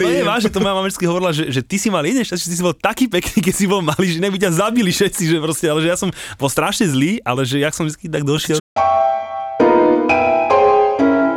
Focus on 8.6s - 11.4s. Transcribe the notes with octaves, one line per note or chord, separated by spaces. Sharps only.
E5 G5 C#6
A#3 B3 D#4 F4
E5 G5 G#5 D7 D#7
G#4 C5 C#5 G5 C6
C#4 E4 A#4